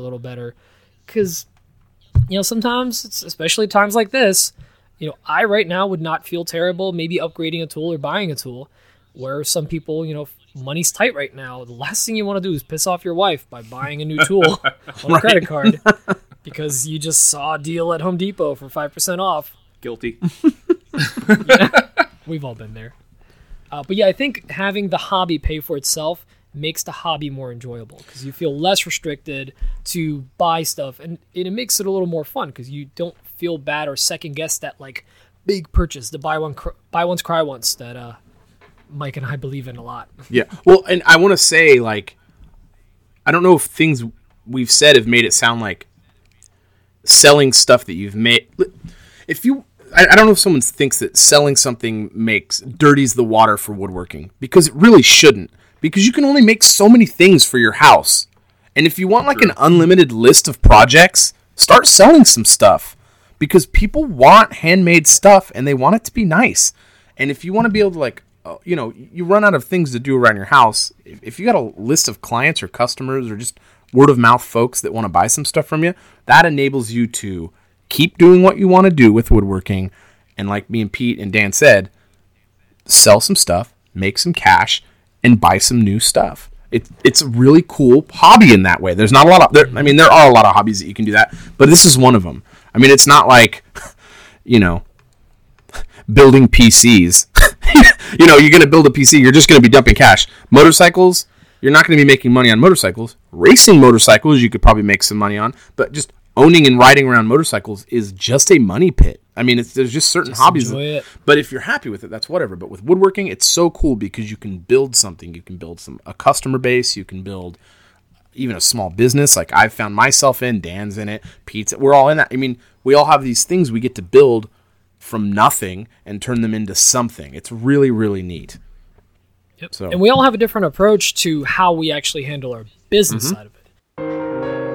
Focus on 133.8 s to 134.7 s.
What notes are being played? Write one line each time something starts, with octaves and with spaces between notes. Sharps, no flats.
D#3 C5
A#4
C3
C#5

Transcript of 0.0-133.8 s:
a little better, because you know sometimes, it's, especially times like this, you know I right now would not feel terrible maybe upgrading a tool or buying a tool, where some people you know money's tight right now. The last thing you want to do is piss off your wife by buying a new tool on a credit card because you just saw a deal at Home Depot for five percent off. Guilty. We've all been there. Uh, but yeah, I think having the hobby pay for itself makes the hobby more enjoyable because you feel less restricted to buy stuff, and it makes it a little more fun because you don't feel bad or second guess that like big purchase, the buy one cr- buy once cry once that uh, Mike and I believe in a lot. Yeah. Well, and I want to say like I don't know if things we've said have made it sound like selling stuff that you've made. If you, I, I don't know if someone thinks that selling something makes dirties the water for woodworking because it really shouldn't. Because you can only make so many things for your house, and if you want like an unlimited list of projects, start selling some stuff because people want handmade stuff and they want it to be nice. And if you want to be able to like, uh, you know, you run out of things to do around your house. If, if you got a list of clients or customers or just word of mouth folks that want to buy some stuff from you, that enables you to keep doing what you want to do with woodworking. And like me and Pete and Dan said, sell some stuff, make some cash, and buy some new stuff. It, it's a really cool hobby in that way. There's not a lot of, there, I mean, there are a lot of hobbies that you can do that, but this is one of them. I mean, it's not like, you know, building PCs. you know, you're going to build a PC, you're just going to be dumping cash. Motorcycles, you're not going to be making money on motorcycles. Racing motorcycles, you could probably make some money on, but just owning and riding around motorcycles is just a money pit. I mean, it's, there's just certain hobbies. that- it. but if you're happy with it, that's whatever. But with woodworking, it's so cool because you can build something. You can build some a customer base. You can build even a small business. Like I've found myself in. Dan's in it. Pete's. We're all in that. I mean, we all have these things we get to build from nothing and turn them into something. It's really really neat. Yep. So- And we all have a different approach to how we actually handle our business Mm-hmm. side of.